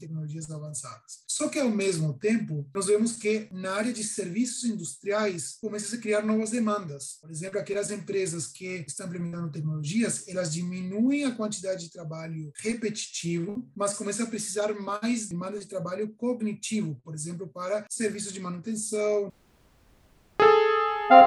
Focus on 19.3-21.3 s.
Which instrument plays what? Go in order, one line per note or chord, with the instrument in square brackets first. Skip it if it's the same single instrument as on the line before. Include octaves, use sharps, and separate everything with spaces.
[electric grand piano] G#4 A4
[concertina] C4 F5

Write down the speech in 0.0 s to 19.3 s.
tecnologias avançadas. Só que, ao mesmo tempo, nós vemos que na área de serviços industriais começa a criar novas demandas. Por exemplo, aquelas empresas que estão implementando tecnologias, elas diminuem a quantidade de trabalho repetitivo, mas começam a precisar mais demanda de trabalho cognitivo, por exemplo, para serviços de manutenção,